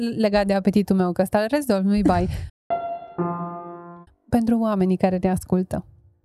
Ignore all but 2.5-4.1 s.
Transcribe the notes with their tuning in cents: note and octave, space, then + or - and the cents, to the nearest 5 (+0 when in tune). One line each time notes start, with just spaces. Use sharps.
F5 -35
F3 -20